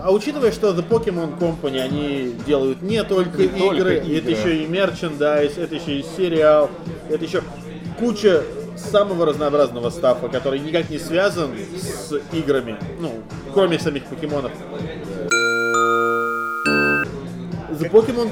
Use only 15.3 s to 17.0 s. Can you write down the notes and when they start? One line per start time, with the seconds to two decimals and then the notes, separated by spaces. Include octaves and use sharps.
15.31 A#2 F6 D7
15.74 D#6
16.66 D2 G6 E7